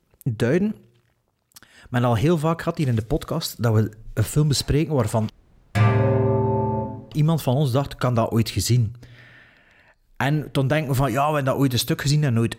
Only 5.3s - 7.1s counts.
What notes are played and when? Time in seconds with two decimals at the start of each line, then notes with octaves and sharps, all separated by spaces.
5.75 D#2 A2 C3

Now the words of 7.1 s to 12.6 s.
iemand van ons dacht, kan dat ooit gezien. En toen denken we van, ja, we hebben dat ooit een stuk gezien en nooit